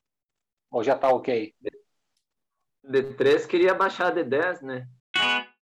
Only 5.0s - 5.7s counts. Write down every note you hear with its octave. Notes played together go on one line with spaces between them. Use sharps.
G#3 B3 F#4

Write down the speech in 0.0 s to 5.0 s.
Ou já tá ok? De 3 queria baixar de 10, né?